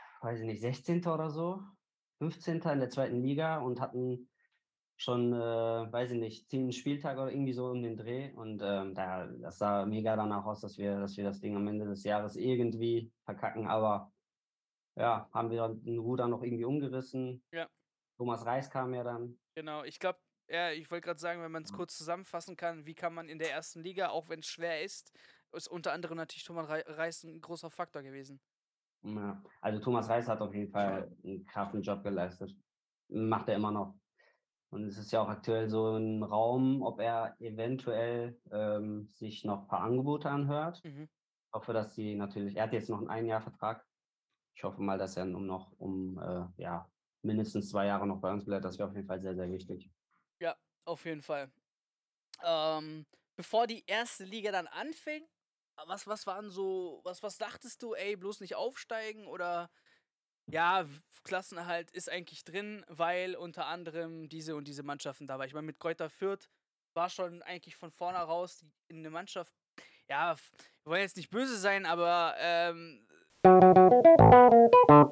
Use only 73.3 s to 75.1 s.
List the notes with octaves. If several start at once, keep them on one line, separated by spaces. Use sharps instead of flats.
F#3
F#3
F#3
B3
E4
A1
B3
A#3
B4
D3